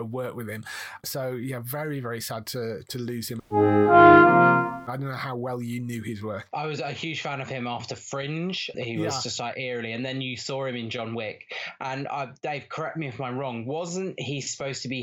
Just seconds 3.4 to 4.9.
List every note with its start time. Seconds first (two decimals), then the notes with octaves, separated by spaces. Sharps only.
3.52 G#2 G#3 C4 G#4
3.87 G#2 D#3 G#3 F4
4.23 C3 F3 A#3 F4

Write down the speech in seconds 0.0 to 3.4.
have worked with him. So yeah, very, very sad to to lose him.